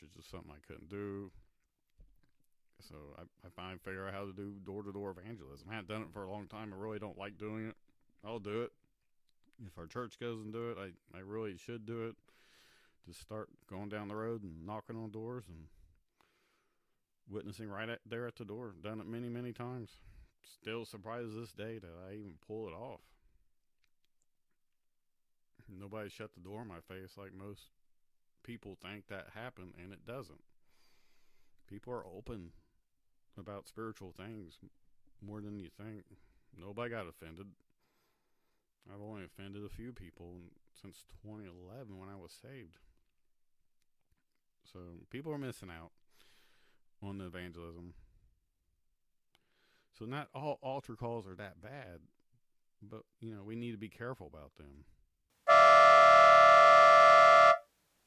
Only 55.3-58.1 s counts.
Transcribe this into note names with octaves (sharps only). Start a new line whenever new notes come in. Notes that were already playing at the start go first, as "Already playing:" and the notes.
D5 E5 F5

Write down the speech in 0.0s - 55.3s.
It's just something I couldn't do. So I, I finally figure out how to do door to door evangelism. I haven't done it for a long time. I really don't like doing it. I'll do it. If our church goes and do it, I, I really should do it. Just start going down the road and knocking on doors and witnessing right at, there at the door. Done it many, many times. Still surprised this day that I even pull it off. Nobody shut the door in my face like most people think that happened, and it doesn't. People are open about spiritual things more than you think. Nobody got offended. I've only offended a few people since 2011 when I was saved. So people are missing out on the evangelism. So not all altar calls are that bad, but you know we need to be careful about them.